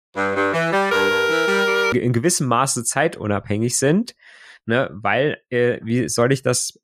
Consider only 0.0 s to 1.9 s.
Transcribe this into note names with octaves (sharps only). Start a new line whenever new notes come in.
G2
G2
E3
G3
G2 A#4
G2
E3
G3
G3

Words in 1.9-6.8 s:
in gewissem Maße zeitunabhängig sind, ne? weil äh, wie soll ich das